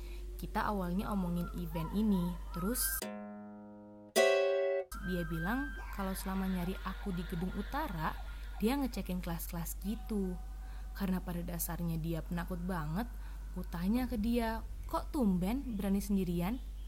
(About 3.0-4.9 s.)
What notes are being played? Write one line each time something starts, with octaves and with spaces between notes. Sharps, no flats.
G#2
G4 C5 C#5 E5 F#5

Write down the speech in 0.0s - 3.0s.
Kita awalnya omongin event ini, terus